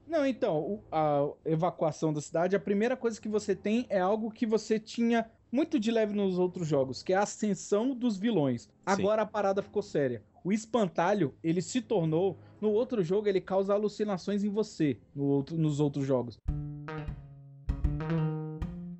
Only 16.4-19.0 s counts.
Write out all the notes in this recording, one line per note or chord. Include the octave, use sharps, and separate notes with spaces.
D3
D#3
D3
C#3
C#3
D3
D#3
E3
D#3
F3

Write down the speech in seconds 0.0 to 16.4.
Não, então, o- a evacuação da cidade, a primeira coisa que você tem é algo que você tinha muito de leve nos outros jogos, que é a ascensão dos vilões. Agora a parada ficou séria. O espantalho, ele se tornou. No outro jogo, ele causa alucinações em você, no outro- nos outros jogos.